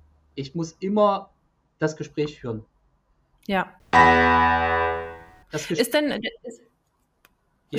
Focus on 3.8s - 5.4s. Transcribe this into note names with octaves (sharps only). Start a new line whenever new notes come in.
E2 F#5 B5 A#6